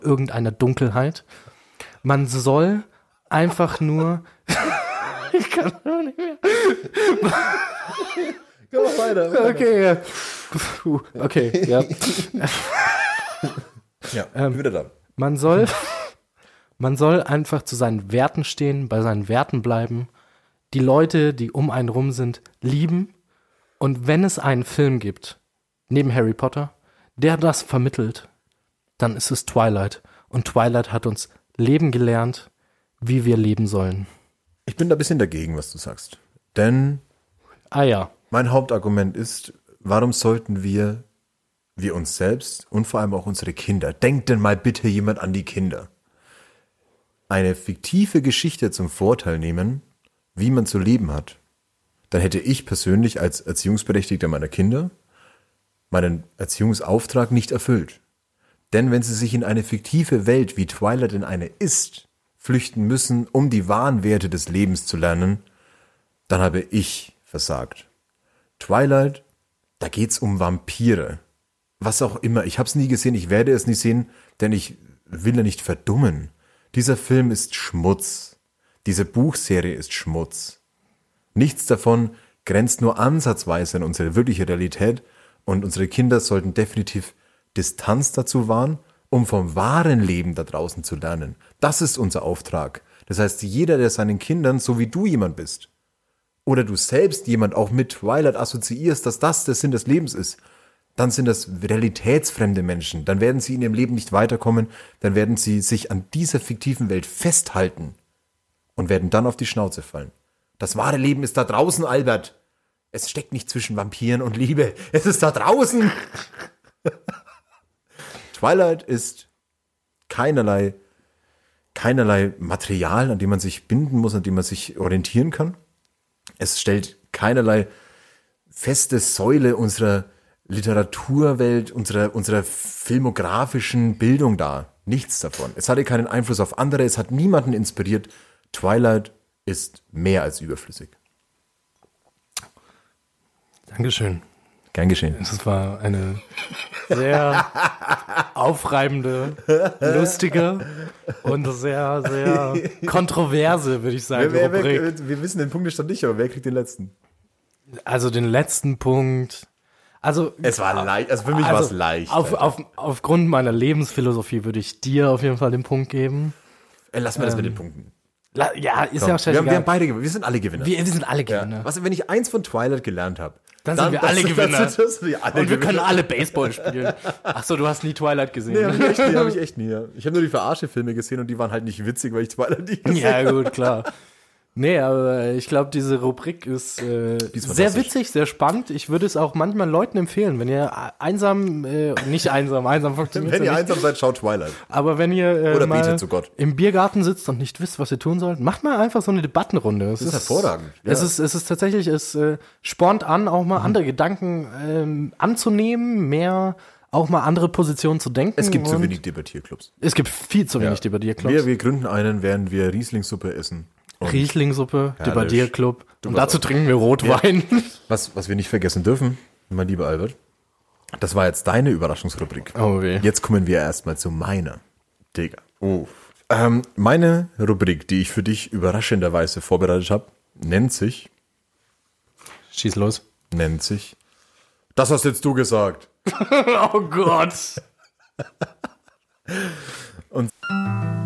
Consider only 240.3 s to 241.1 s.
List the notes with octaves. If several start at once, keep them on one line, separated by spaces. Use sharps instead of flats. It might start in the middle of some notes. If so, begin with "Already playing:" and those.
F6
G3 E6
A2
E3